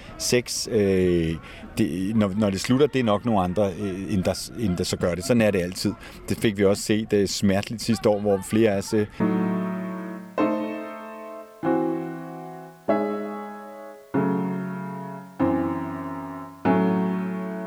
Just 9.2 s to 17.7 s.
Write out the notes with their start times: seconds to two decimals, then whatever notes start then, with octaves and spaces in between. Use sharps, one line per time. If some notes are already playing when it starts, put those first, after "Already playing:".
Already playing: A2 F#3 A3 D#4
10.38 A3 D#4 A4 C5
11.63 E3 C4 F#4
12.88 G#3 D#4 G#4 C#5 E5
14.14 C#3 F#3 A3
15.39 F#2 E3 C4
16.65 A2 F#3 A3 C#4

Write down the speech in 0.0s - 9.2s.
6, øh, det, når, når det slutter, det er nok nogle andre, øh, end, der, end der så gør det. Sådan er det altid. Det fik vi også set øh, smerteligt sidste år, hvor flere af os